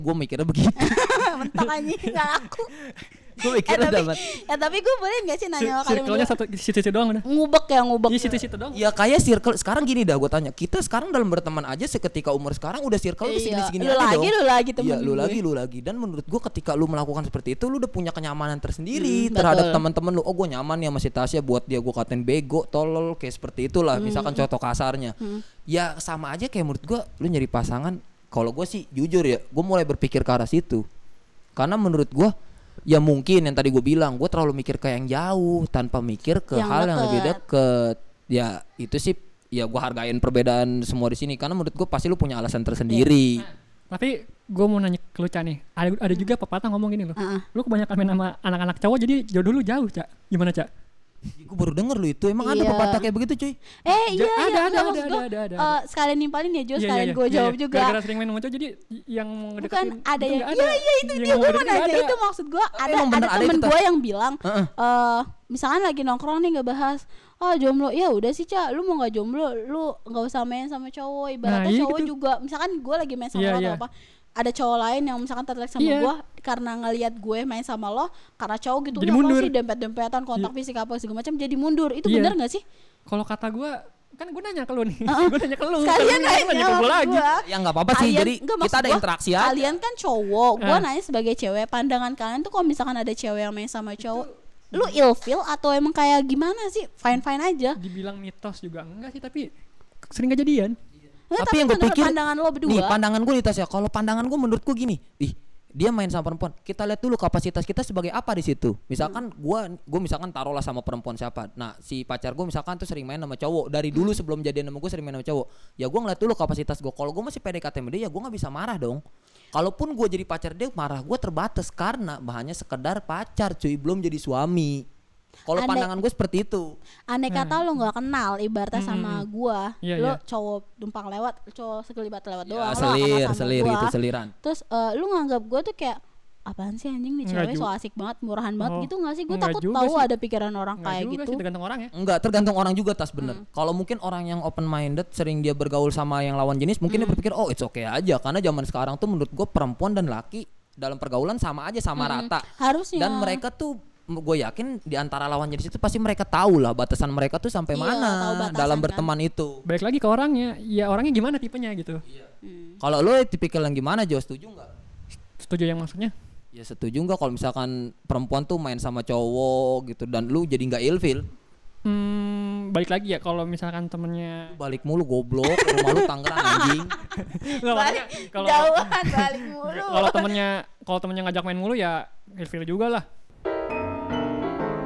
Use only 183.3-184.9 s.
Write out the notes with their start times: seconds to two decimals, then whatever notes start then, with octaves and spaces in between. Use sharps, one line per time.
183.45 E4 G4 A4 A#4 C#5 D#5
183.69 G1 F#2 D#4 A4 D#7
184.09 B1 D3 A#4 E5 F#7
184.41 F3 C#4 E4 F4 G4
184.59 D#3 G#3 C4 C#4 E4 A4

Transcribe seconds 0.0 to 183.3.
gue mikirnya begitu. mentok aja nggak laku Gue eh, mikir tapi, udah mat. ya tapi gue boleh nggak sih nanya sama kalian Circle-nya satu di situ-situ doang udah. ngubek ya ngubek Iya situ-situ doang. Ya kayak circle sekarang gini dah gue tanya. Kita sekarang dalam berteman aja seketika umur sekarang udah circle tuh Iya, segini-segini lu aja lagi, dong. lu lagi temen Iya, lu gue. lagi, lu lagi. Dan menurut gue ketika lu melakukan seperti itu lu udah punya kenyamanan tersendiri Hmm, terhadap teman-teman lu. Oh, gue nyaman sama si Tasya buat dia gue katain bego, tolol kayak seperti itulah Hmm. misalkan contoh kasarnya. Ya sama aja kayak menurut gue lu nyari pasangan kalau gue sih jujur ya, gue mulai berpikir ke arah situ. Karena menurut gue ya mungkin yang tadi gue bilang gue terlalu mikir ke yang jauh tanpa mikir ke Yang hal yang lebih deket. deket ya itu sih ya gue hargain perbedaan semua di sini karena menurut gue pasti lu punya alasan tersendiri Tapi gue mau nanya ke lu Ca nih. Ada ada juga pepatah ngomong gini loh. Heeh. Lu kebanyakan main sama anak-anak cowok jadi jodoh lu jauh, Cak. Gimana, Cak? Gue baru denger lu itu. Emang ada Iya. pepatah kayak begitu cuy? Eh Ja- iya ada, iya ada, ada, maksud ada, gua, ada, ada, eh, sekalian nimpalin ya Jo Iya, sekalian iya, gue iya, jawab iya. juga. Gara-gara sering main cowok jadi yang mau Bukan ada yang iya iya itu dia gue mau nanya itu maksud gue ada ada temen gue yang bilang eh misalkan lagi nongkrong nih nggak bahas ah jomblo. Ya udah sih cak lu mau nggak jomblo lu nggak usah main sama cowok ibaratnya Nah, iya cowok gitu. juga. Misalkan gue lagi main sama lo iya. atau apa ada cowok lain yang misalkan tertarik sama Iya. gue karena ngelihat gue main sama lo karena cowok gitu Jadi udah mundur. sih dempet dempetan kontak Iya. fisik apa segala macam jadi mundur itu Iya. bener nggak sih Kalau kata gue kan gue nanya ke lu nih. Heeh. gue nanya ke lu. sekalian Kan lu nanya ke gue lagi. gua. ya nggak apa-apa sih Kalian- jadi enggak, kita ada gua, interaksi aja Kalian kan cowok, gua Eh. nanya sebagai cewek, pandangan kalian tuh kalau misalkan ada cewek yang main sama cowok, lu ilfeel atau emang kayak gimana sih? Fine fine aja. Dibilang mitos juga enggak sih tapi sering kejadian. Nggak, tapi yang gue pikir pandangan lo berdua. nih pandangan gue nih Tas ya. Kalau pandangan gue menurut gue gini ih dia main sama perempuan. Kita lihat dulu kapasitas kita sebagai apa di situ. Misalkan gue gue misalkan taruhlah sama perempuan siapa. Nah si pacar gue misalkan tuh sering main sama cowok. Dari dulu sebelum jadian sama gue sering main sama cowok. Ya gue ngeliat dulu kapasitas gue kalau gue masih PDKT sama dia ya gue nggak bisa marah dong. Kalaupun gue jadi pacar dia marah gue terbatas karena bahannya sekedar pacar cuy. Belum jadi suami kalau pandangan gue seperti itu Andai kata lo nggak kenal, ibaratnya sama gua, Iya, lo iya. cowok numpang lewat, cowok sekelibat lewat ya, doang, lo selir sama selir gua. gitu seliran Terus eh, lu nganggap gua tuh kayak apaan sih anjing nih cewek so asik banget, murahan banget Oh, gitu gak sih? Gue takut tahu sih. ada pikiran orang Enggak kayak juga gitu. sih tergantung orang ya. Enggak, tergantung orang juga tas bener. Kalau mungkin orang yang open minded sering dia bergaul sama yang lawan jenis, mungkin dia berpikir oh it's okay aja karena zaman sekarang tuh menurut gue perempuan dan laki dalam pergaulan sama aja sama rata. Harusnya. Dan mereka tuh gue yakin di antara lawan jenis itu pasti mereka tahu lah batasan mereka tuh sampai Iya, mana batasan dalam kan. berteman itu. Balik lagi ke orangnya, ya orangnya gimana tipenya gitu. Hmm. Kalau lo tipikal yang gimana Jo? Setuju nggak? Setuju yang maksudnya? Ya setuju nggak kalau misalkan perempuan tuh main sama cowok gitu dan lu jadi nggak ilfil? Hmm, balik lagi ya kalau misalkan temennya Balik mulu goblok, rumah lu Tangerang anjing. Kalau Jauhan balik mulu. kalau temennya kalau temennya ngajak main mulu ya ilfil juga lah.